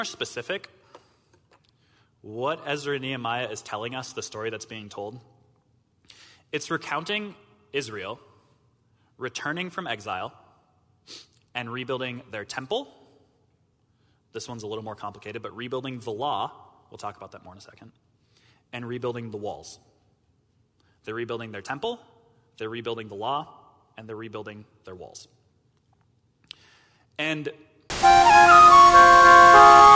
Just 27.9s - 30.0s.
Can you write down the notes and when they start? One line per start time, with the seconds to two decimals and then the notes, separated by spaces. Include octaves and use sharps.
28.03 F4 G5
28.25 A#5
28.30 F4 G#5
28.48 F6
28.51 D#6
28.63 F4
28.71 C#6
28.93 C5 C#6
29.24 F4
29.53 G#4